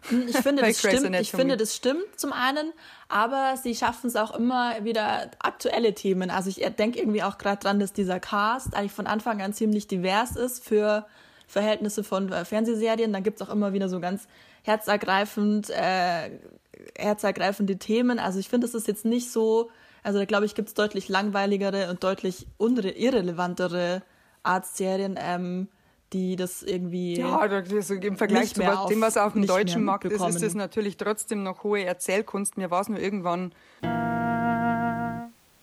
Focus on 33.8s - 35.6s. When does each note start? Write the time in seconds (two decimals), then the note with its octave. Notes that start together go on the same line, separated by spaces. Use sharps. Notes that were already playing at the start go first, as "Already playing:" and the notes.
33.83 A#1 E3 A#3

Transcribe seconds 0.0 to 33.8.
Ich finde, das stimmt. Ich finde, das stimmt zum einen, aber sie schaffen es auch immer wieder aktuelle Themen. Also ich denke irgendwie auch gerade dran, dass dieser Cast eigentlich von Anfang an ziemlich divers ist für Verhältnisse von äh, Fernsehserien. Dann gibt's auch immer wieder so ganz herzergreifend, äh, herzergreifende Themen. Also ich finde, es ist jetzt nicht so, also da glaube ich, gibt's deutlich langweiligere und deutlich irrelevantere Arztserien, ähm, die das irgendwie Ja, ist im Vergleich zu was, dem, was auf dem deutschen Markt ist, ist das natürlich trotzdem noch hohe Erzählkunst. Mir war es nur irgendwann